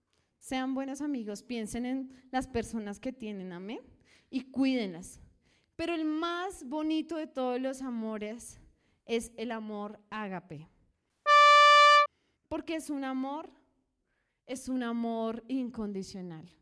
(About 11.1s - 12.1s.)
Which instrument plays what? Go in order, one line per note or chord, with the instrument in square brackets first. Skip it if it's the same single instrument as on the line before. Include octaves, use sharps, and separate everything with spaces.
[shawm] D5